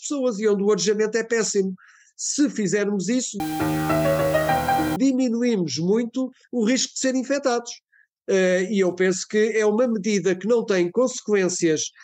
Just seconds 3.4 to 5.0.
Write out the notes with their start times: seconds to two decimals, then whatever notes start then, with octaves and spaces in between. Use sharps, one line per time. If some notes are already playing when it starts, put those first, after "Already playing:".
Already playing: D#3 G5
3.60 D#2
3.89 D#2 E5
4.05 C#5
4.19 D#2 C#5
4.34 D#5
4.49 E1 G5
4.68 G5
4.78 D#3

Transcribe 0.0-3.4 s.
pessoas e onde o arejamento é péssimo. Se fizermos isso,